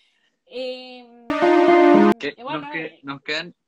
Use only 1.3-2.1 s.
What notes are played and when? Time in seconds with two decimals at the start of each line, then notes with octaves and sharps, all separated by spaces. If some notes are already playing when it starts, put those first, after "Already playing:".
Already playing: D4 D#4
1.41 D#4 F4
1.68 F4
1.94 G#3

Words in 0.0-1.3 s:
Y,